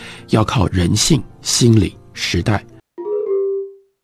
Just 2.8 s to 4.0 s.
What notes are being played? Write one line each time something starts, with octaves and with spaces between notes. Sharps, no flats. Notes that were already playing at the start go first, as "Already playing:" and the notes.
F4
G#4
B4
A4
G4